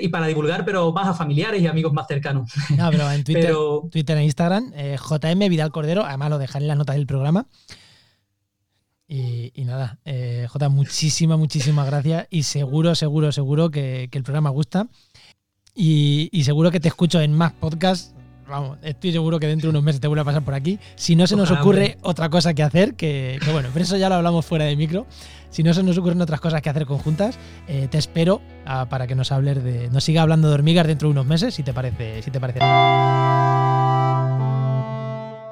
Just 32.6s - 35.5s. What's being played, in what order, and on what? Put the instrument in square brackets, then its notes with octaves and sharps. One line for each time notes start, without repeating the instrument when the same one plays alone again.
[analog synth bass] C3 [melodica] E4 G4 [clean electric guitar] F5
[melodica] A3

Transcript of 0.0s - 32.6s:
Y para divulgar, pero más a familiares y amigos más cercanos. No, pero en Twitter, Twitter e Instagram, eh, JM Vidal Cordero, además lo dejaré en las notas del programa. Y, nada, eh, J, muchísimas, muchísimas gracias y seguro, seguro, seguro que, el programa gusta. Y, y, seguro que te escucho en más podcasts vamos, estoy seguro que dentro de unos meses te vuelve a pasar por aquí. Si no se nos ocurre otra cosa que hacer, que, bueno, pero eso ya lo hablamos fuera de micro. Si no se nos ocurren otras cosas que hacer conjuntas, eh, te espero ah, para que nos hables de. nos siga hablando de hormigas dentro de unos meses, si te parece, si te parece